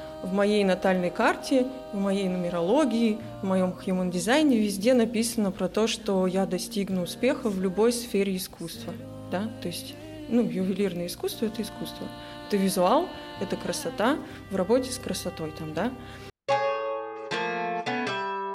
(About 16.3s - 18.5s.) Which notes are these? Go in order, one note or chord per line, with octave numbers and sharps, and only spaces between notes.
A2 G#4 C#5
F3 A3 A#3
A3 B3 C#4
G3 E5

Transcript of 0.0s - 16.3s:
в моей натальной карте, в моей нумерологии, в моем human дизайне везде написано про то, что я достигну успеха в любой сфере искусства, да, то есть, ну, ювелирное искусство– это искусство, это визуал, это красота в работе с красотой там, да,